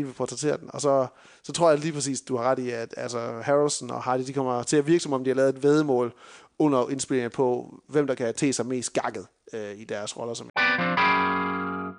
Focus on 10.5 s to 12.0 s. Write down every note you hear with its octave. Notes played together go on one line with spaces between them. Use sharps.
B3 C4 G4 B4 D5 G5
F3 C4 D4
F#2 A#3 C#4 G#4 G5 B5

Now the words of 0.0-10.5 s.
vil portrættere den. Og så, så tror jeg lige præcis, du har ret i, at altså, Harrelson og Hardy, de kommer til at virke, som om de har lavet et vedmål under indspillingen på, hvem der kan te sig mest gakket øh, i deres roller som